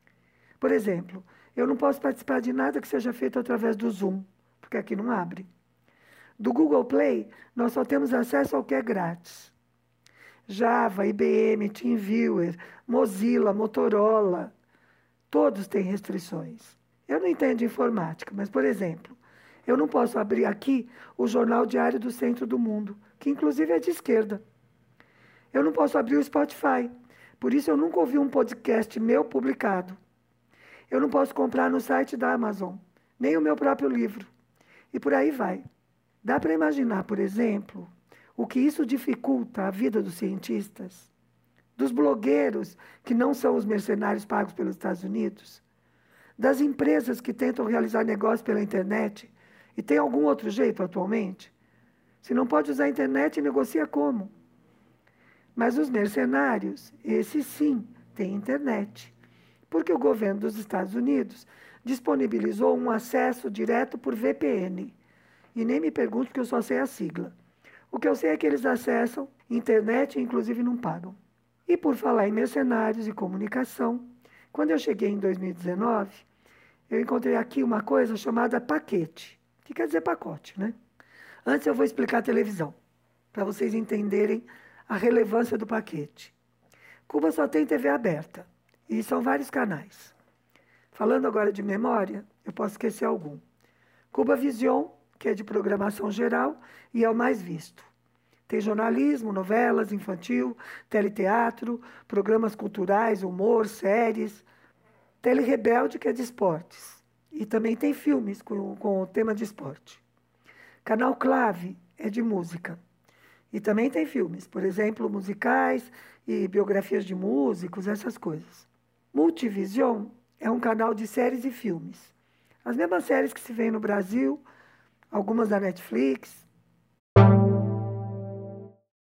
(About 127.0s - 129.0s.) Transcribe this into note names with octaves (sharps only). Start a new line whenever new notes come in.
A2 G3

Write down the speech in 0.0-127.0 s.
Por exemplo, eu não posso participar de nada que seja feito através do Zoom, porque aqui não abre. Do Google Play, nós só temos acesso ao que é grátis. Java, IBM, TeamViewer, Mozilla, Motorola, todos têm restrições. Eu não entendo informática, mas, por exemplo, eu não posso abrir aqui o Jornal Diário do Centro do Mundo, que inclusive é de esquerda. Eu não posso abrir o Spotify, por isso eu nunca ouvi um podcast meu publicado. Eu não posso comprar no site da Amazon, nem o meu próprio livro. E por aí vai. Dá para imaginar, por exemplo, o que isso dificulta a vida dos cientistas, dos blogueiros que não são os mercenários pagos pelos Estados Unidos, das empresas que tentam realizar negócios pela internet. E tem algum outro jeito atualmente? Se não pode usar a internet, negocia como? Mas os mercenários, esses sim, têm internet. Porque o governo dos Estados Unidos disponibilizou um acesso direto por VPN. E nem me pergunto, porque eu só sei a sigla. O que eu sei é que eles acessam internet e, inclusive, não pagam. E por falar em mercenários e comunicação, quando eu cheguei em 2019, eu encontrei aqui uma coisa chamada paquete, que quer dizer pacote, né? Antes eu vou explicar a televisão, para vocês entenderem a relevância do paquete. Cuba só tem TV aberta, e são vários canais. Falando agora de memória, eu posso esquecer algum. Cuba Vision, que é de programação geral e é o mais visto. Tem jornalismo, novelas, infantil, teleteatro, programas culturais, humor, séries. Tele Rebelde, que é de esportes. E também tem filmes com, com o tema de esporte. Canal Clave é de música. E também tem filmes, por exemplo, musicais e biografias de músicos, essas coisas. Multivision é um canal de séries e filmes. As mesmas séries que se vê no Brasil, algumas da Netflix,